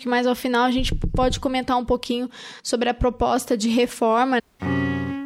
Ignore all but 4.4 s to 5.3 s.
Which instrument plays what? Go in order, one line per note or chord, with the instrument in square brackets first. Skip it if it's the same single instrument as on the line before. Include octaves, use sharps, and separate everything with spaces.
[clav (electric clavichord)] F#2 C3 [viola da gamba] C#4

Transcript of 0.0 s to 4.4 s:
que mais ao final a gente pode comentar um pouquinho sobre a proposta de reforma,